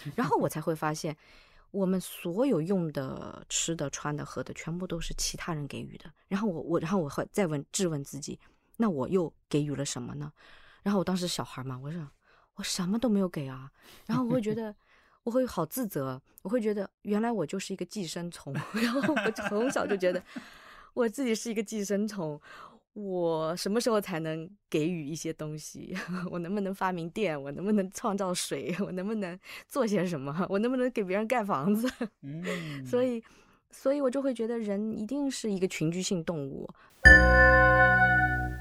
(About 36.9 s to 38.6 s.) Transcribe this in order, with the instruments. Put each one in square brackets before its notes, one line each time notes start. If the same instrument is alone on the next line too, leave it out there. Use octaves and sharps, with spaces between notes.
[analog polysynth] B1 [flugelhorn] C5 [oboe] F#5 [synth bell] A6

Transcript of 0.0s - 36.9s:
然后我才会发现。我们所有用的、吃的、穿的、喝的，全部都是其他人给予的。然后我我，然后我会再问质问自己，那我又给予了什么呢？然后我当时小孩嘛，我说我什么都没有给啊。然后我会觉得我会好自责，我会觉得原来我就是一个寄生虫。然后我从小就觉得我自己是一个寄生虫。我什么时候才能给予一些东西？我能不能发明电？我能不能创造水？我能不能做些什么？我能不能给别人盖房子？嗯，所以，所以我就会觉得人一定是一个群居性动物。